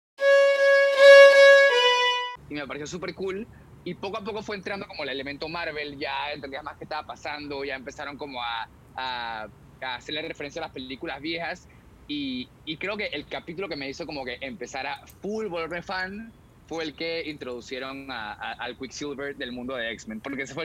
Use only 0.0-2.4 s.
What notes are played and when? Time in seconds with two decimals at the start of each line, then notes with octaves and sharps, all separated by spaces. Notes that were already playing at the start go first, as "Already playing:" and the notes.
0.20 C#5
0.58 C#5
0.96 C#5
1.34 C#5
1.72 B4